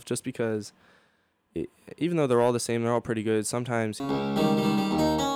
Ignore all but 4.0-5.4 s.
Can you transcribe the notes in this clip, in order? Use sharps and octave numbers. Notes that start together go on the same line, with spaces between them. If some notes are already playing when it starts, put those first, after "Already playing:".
Already playing: C#3
C#2
D#3 G3
G3
D#3
G3
D#2
D#4
C#4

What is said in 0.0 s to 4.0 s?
just because, it, even though they're all the same, they're all pretty good. Sometimes